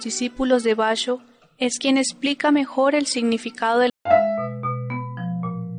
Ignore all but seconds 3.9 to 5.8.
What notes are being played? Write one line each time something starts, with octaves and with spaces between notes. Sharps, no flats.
F5
G#3 E5
B2
B2
B3
F3
A#2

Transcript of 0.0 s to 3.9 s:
discípulos de Basho, es quien explica mejor el significado de